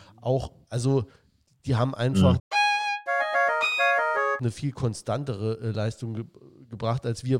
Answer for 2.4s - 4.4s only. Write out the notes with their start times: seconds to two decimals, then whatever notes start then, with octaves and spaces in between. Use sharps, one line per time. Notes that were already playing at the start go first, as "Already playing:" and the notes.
2.52 G#5
3.07 C#5 F5
3.20 D#5 G#5
3.34 C#5 F5
3.48 A#4 D#5
3.61 D#6
3.79 C#5 F5
3.97 A#4 D#5
4.15 G#4 C#5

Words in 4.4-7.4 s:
eine viel konstantere äh, Leistung ge gebracht als wir.